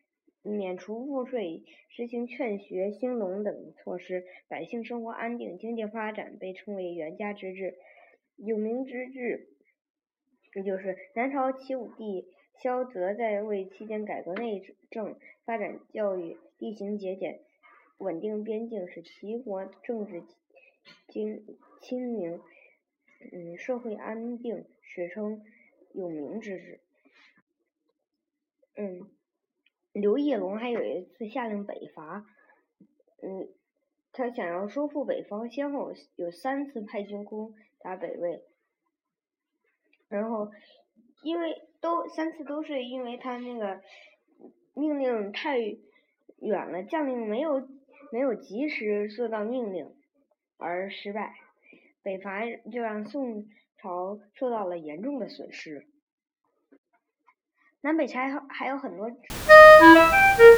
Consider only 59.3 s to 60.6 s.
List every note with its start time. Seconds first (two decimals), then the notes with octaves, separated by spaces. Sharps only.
59.49 D#5
59.81 E4
59.95 E5
60.12 G5
60.39 A#4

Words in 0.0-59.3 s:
免除赋税、实行劝学兴农等措施，百姓生活安定，经济发展，被称为袁家之治。永明之治，这就是南朝齐武帝萧泽在位期间改革内政、发展教育、厉行节俭、稳定边境，使齐国政治。经清明，嗯，社会安定，史称永明之治。嗯，刘义隆还有一次下令北伐，嗯，他想要收复北方，先后有三次派军攻打北魏，然后因为都三次都是因为他那个命令太远了，将领没有没有及时做到命令。而失败，北伐就让宋朝受到了严重的损失。南北朝还有很多